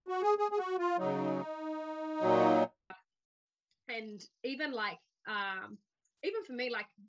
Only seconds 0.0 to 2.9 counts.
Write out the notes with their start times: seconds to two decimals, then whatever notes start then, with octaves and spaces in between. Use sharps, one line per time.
0.08 F#4
0.22 G#4
0.38 G#4
0.52 G#4
0.58 F#4
0.79 F4
0.98 C#3 F#3 D#4
2.21 A#2 F#3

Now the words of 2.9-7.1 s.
Uh, and even like um, even for me, like